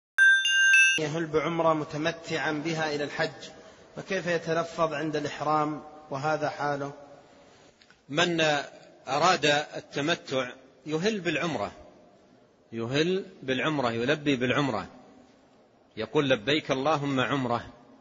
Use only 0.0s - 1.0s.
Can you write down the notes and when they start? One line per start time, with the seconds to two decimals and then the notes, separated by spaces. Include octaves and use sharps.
0.18 G6
0.45 F7
0.73 E7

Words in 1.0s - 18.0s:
يهل بعمرة متمتعا بها إلى الحج فكيف يتلفظ عند الإحرام؟ وهذا حاله. من أراد التمتع يهل بالعمرة. يهل بالعمرة يلبي بالعمرة. يقول لبيك اللهم عمرة.